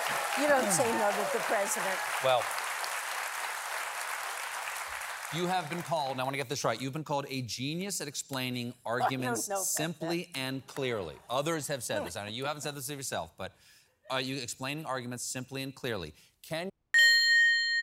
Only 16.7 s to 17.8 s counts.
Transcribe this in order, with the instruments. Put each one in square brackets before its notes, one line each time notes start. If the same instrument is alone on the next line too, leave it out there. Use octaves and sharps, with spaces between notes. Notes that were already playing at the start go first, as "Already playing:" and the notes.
[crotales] A#6 G7